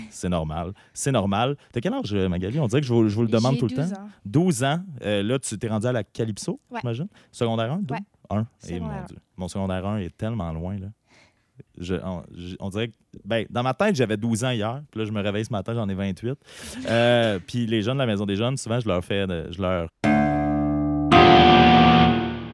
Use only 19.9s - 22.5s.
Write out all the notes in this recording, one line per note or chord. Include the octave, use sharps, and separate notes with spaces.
D2
D#1 E2 A#2 F4 G4 F#5 D#6